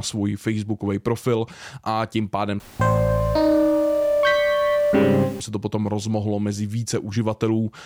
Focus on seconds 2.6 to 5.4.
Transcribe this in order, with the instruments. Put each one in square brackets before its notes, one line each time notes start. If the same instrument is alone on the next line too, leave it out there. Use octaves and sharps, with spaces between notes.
[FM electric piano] A1 C5 [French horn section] D5
[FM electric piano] D#4
C#6 G6 B6
[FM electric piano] G#2 C#3 G3 [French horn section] C4 C5